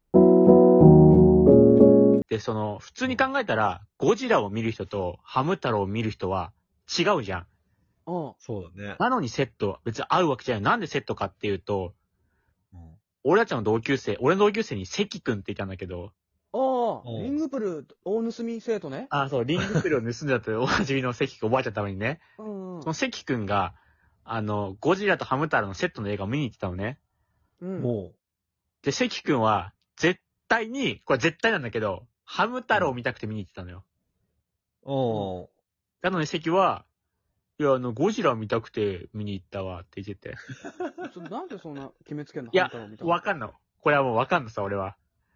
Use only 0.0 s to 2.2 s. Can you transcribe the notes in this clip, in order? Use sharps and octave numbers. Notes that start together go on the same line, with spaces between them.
F#3 B3 E4
F#3 B3 E4
D#2 D#3 F#3
D#2 D#3 F#3
A#2 G#3 C#4 G#4 C#5
A#2 G#3 C#4 G#4 C#5